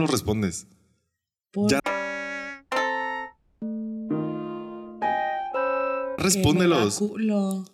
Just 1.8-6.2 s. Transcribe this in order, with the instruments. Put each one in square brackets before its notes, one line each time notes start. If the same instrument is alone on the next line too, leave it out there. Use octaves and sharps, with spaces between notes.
[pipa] G3 [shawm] C#4
[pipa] C4 A4 [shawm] A#5
[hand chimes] A3
[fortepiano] D#3 [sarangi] F4
[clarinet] D#5 [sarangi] G5 [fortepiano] G#5
[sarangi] C#4 [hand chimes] C5 B5 G6 [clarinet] E6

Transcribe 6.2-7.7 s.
respóndelos. culo